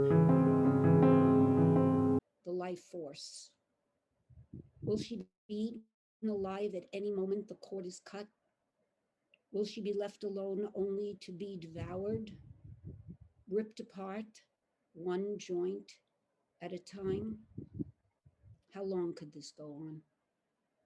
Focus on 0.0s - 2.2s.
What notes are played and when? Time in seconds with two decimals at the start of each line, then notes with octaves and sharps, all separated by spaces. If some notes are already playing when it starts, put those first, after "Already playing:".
Already playing: C#3
0.10 E3
0.29 C4
0.46 G#3
0.65 C#3
0.84 E3
1.02 C4
1.21 G#3
1.39 C#3
1.57 E3
1.76 C4
1.93 G#3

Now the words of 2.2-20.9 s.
the life force. Will she be alive at any moment the cord is cut? Will she be left alone only to be devoured, ripped apart, one joint at a time? How long could this go on?